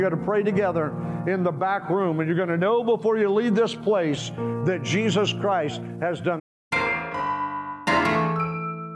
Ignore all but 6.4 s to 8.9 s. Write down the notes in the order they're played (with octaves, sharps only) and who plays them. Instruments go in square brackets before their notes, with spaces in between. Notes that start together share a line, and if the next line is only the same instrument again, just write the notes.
[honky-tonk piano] A1 E2 D7 [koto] A#4 C5 F5
[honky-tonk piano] G1 B5
[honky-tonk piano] E2 D4 [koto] E4 F4 A#5
[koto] E3 A3
[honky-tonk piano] E6 D7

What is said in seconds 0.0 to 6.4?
you're going to pray together in the back room. And you're going to know before you leave this place that Jesus Christ has done